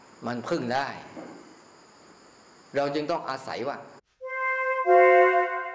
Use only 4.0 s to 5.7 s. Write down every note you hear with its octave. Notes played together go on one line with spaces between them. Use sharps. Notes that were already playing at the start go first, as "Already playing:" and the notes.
C5
F#4 C5 F5